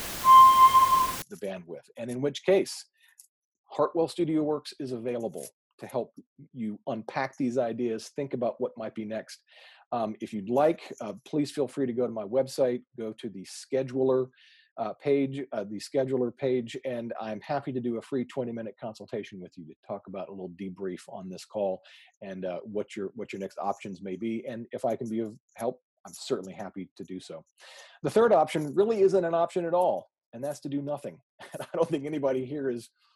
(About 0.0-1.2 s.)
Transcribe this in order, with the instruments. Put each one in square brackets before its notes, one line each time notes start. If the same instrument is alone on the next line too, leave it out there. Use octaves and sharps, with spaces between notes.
[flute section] C6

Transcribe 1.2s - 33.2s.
the bandwidth, and in which case, Hartwell Studio Works is available to help you unpack these ideas, think about what might be next. Um, if you'd like, uh, please feel free to go to my website, go to the scheduler uh, page, uh, the scheduler page, and I'm happy to do a free 20 minute consultation with you to talk about a little debrief on this call and uh, what your what your next options may be. And if I can be of help, I'm certainly happy to do so. The third option really isn't an option at all, and that's to do nothing. I don't think anybody here is